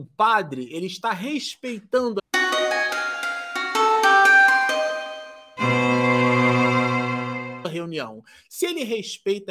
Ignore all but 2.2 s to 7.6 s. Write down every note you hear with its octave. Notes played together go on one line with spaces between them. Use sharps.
F#4
D#5
G#5
F5
F5
F#4
A4
G4
G5
C6
D#5
B2 C5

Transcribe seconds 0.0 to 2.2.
um padre, ele está respeitando